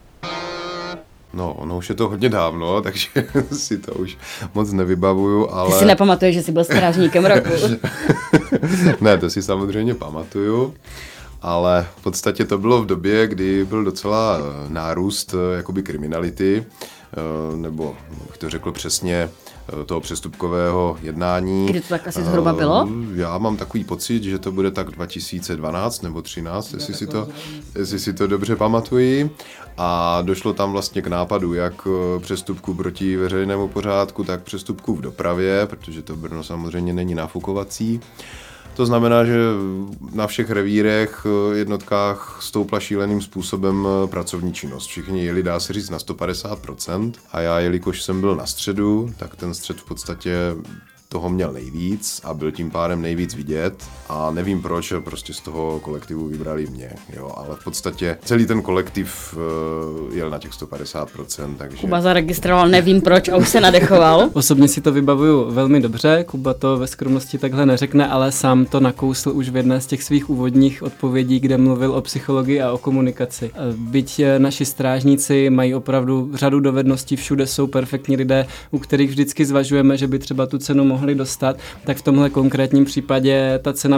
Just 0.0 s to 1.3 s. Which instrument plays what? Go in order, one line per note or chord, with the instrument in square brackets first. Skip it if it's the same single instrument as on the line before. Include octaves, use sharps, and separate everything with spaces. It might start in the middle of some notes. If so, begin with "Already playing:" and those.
[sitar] E2 C3 D#3 [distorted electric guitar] F3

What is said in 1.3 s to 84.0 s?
No, ono už je to hodně dávno, takže si to už moc nevybavuju, Ty ale... si nepamatuješ, že jsi byl strážníkem roku. ne, to si samozřejmě pamatuju, ale v podstatě to bylo v době, kdy byl docela eh, nárůst eh, jakoby kriminality, eh, nebo bych to řekl přesně, toho přestupkového jednání. Kdy to tak asi zhruba bylo? Eh, Já mám takový pocit, že to bude tak 2012 nebo 13, jestli si to, jestli si to dobře pamatuji. A došlo tam vlastně k nápadu jak eh, přestupku proti veřejnému pořádku, tak přestupku v dopravě, protože to Brno samozřejmě není nafukovací. To znamená, že na všech revírech, eh, jednotkách stoupla šíleným způsobem eh, pracovní činnost. Všichni jeli, dá se říct, na 150%. A já, jelikož jsem byl na středu, tak ten střed v podstatě toho měl nejvíc a byl tím pádem nejvíc vidět a nevím proč, prostě z toho kolektivu vybrali mě, jo, ale v podstatě celý ten kolektiv uh, jel na těch 150%, takže... Kuba zaregistroval, nevím proč a už se nadechoval. Osobně si to vybavuju velmi dobře, Kuba to ve skromnosti takhle neřekne, ale sám to nakousl už v jedné z těch svých úvodních odpovědí, kde mluvil o psychologii a o komunikaci. Byť eh, naši strážníci mají opravdu řadu dovedností, všude jsou perfektní lidé, u kterých vždycky zvažujeme, že by třeba tu cenu mohli dostat, tak v tomhle konkrétním případě ta cena